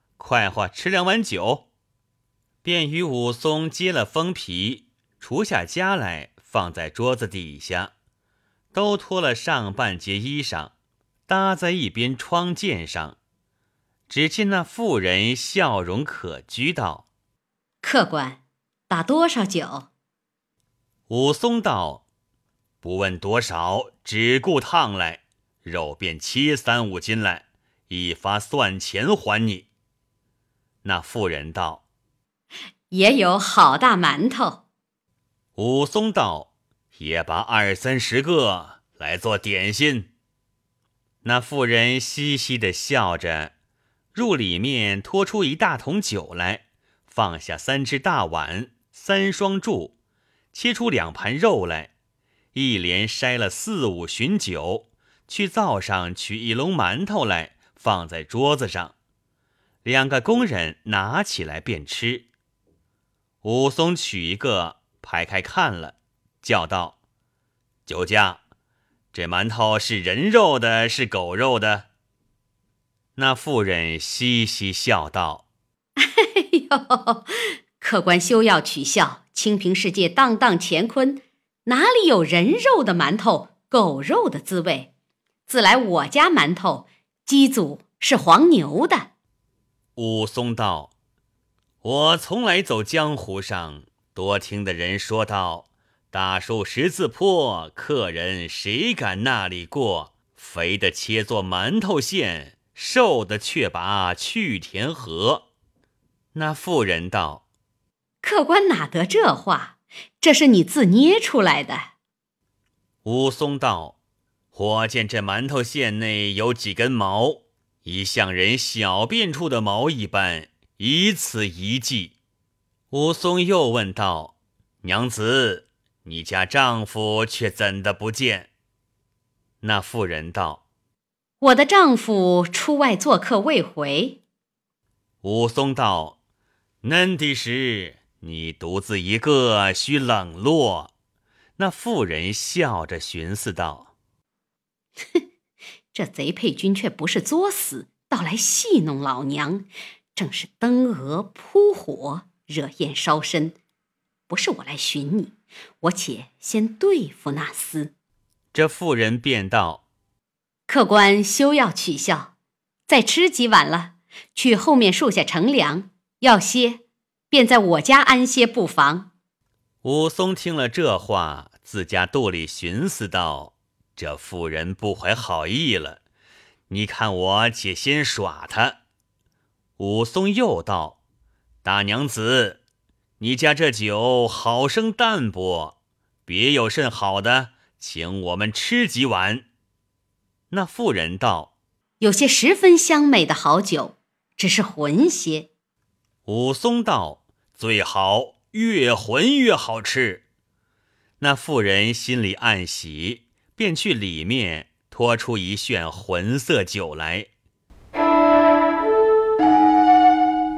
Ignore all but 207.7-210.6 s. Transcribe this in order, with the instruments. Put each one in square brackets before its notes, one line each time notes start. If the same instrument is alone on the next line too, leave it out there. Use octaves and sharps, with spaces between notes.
[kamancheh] D4 E4
A4
[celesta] D#4 G#5 [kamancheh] F#5